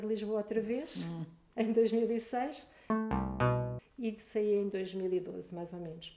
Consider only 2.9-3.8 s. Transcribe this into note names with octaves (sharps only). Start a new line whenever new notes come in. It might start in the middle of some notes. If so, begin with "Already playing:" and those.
Already playing: A3
C2
B2